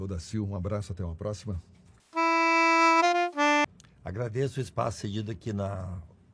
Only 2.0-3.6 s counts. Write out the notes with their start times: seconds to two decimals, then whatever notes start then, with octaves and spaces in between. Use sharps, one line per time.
2.16 E4
3.02 F4
3.14 F4
3.35 D4